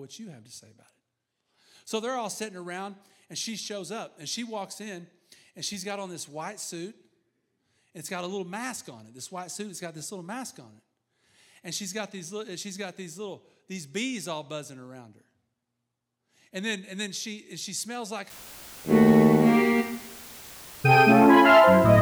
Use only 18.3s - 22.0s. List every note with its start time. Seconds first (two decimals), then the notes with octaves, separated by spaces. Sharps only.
18.88 D#2 A3 F#4
19.43 A#3 G4
20.84 C3 G#4 A4 G5 D#7
21.06 A3 C#4 F4 A4
21.27 C#4 F4 G#5 B5
21.43 E5 A5 C6 F6
21.63 F#2 E4 C5
21.83 G1 A2 E4 D#5